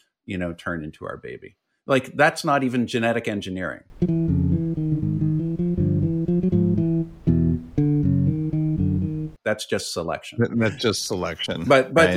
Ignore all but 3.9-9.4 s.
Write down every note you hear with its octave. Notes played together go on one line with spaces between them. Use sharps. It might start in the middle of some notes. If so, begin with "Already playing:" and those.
F3
E3
F2 C#3
E3
D#3
D3
G#2 D#3
D#3
E3
F3
G2 D3 F3
E3
F3
F#3
G#2 F3
E3
E2 B2 E3
D3
F#2 C#3
D#3
D#3
F#2 D3
D#3